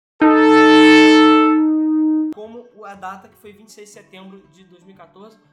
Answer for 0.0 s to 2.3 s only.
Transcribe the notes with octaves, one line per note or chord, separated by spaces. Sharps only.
D#4 A4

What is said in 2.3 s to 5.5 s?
como o- a data que foi 26 de setembro de 2014.